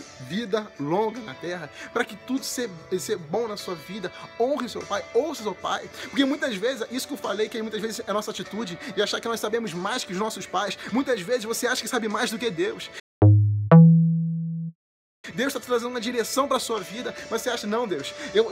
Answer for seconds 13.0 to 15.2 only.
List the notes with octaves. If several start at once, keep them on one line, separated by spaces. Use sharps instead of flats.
G#2
E3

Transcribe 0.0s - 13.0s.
vida longa na terra, para que tudo seja, seja bom na sua vida. Honre o seu Pai, ouça o seu Pai, porque muitas vezes, isso que eu falei, que muitas vezes é a nossa atitude, de achar que nós sabemos mais que os nossos pais, muitas vezes você acha que sabe mais do que Deus.